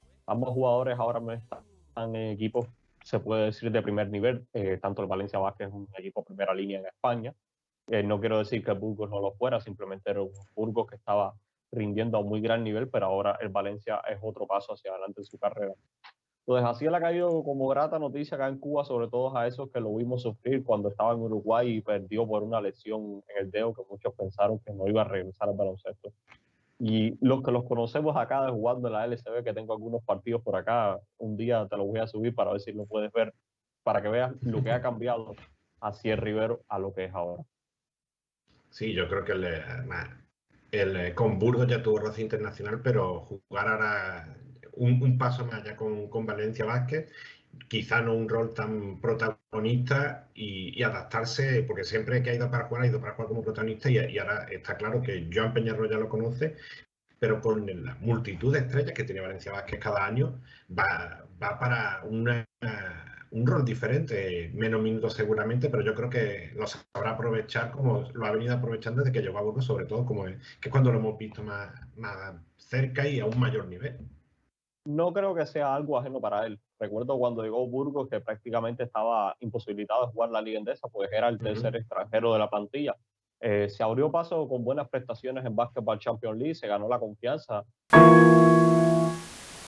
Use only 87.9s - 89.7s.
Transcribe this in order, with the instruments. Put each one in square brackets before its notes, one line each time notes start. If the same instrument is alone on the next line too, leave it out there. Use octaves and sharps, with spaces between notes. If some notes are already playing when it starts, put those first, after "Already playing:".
[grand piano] E3 A#3 F4 E5 C#6 G#6